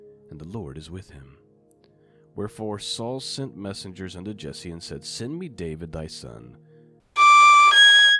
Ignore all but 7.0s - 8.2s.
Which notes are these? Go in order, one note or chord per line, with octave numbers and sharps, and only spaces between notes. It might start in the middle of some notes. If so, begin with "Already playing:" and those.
D6
G#6